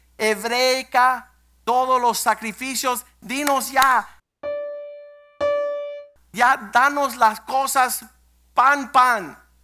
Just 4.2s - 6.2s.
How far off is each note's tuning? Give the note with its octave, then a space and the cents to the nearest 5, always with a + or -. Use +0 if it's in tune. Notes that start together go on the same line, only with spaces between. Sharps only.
D5 -15
D5 -25